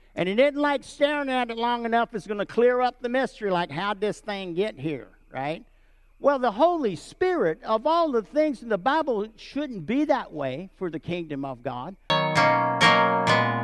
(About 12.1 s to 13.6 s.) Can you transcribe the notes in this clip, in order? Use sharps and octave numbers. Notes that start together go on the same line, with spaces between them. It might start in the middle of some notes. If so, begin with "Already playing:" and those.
Already playing: D#3 F#3 B3 C#5
B2 A#3 C#4
B2 F#3 A#3 C#4 A#4
A#2 G#3 B3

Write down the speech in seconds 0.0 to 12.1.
And it isn't like staring at it long enough is going to clear up the mystery, like, how'd this thing get here? Right? Well, the Holy Spirit, of all the things in the Bible, shouldn't be that way for the kingdom of God,